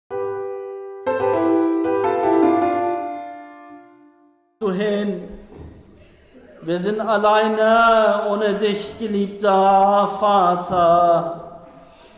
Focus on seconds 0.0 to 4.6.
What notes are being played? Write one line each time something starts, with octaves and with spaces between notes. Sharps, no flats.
G4 B4
A4 C5
G4 B4
E4 G4
G4 B4
F4 A4
E4 G4
D4 F4
D4 F4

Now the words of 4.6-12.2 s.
du hin? Wir sind alleine ohne dich, geliebter Vater.